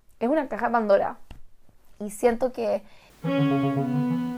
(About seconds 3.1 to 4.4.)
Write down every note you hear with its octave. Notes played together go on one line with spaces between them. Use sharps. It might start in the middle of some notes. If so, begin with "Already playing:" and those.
E3 C#4
D3
C#3
C#3
C#3 B3
D3
E3